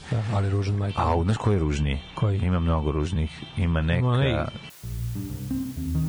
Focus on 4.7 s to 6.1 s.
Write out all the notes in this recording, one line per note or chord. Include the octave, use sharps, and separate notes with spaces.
A#1
G2
C2
C4
D#2
D#3